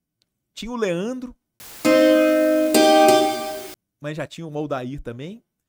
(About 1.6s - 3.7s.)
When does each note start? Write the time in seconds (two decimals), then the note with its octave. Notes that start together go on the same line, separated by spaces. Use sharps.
1.85 C4 D#4
2.74 D#4 G4
3.08 G4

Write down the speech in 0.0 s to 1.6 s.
tinha o Leandro,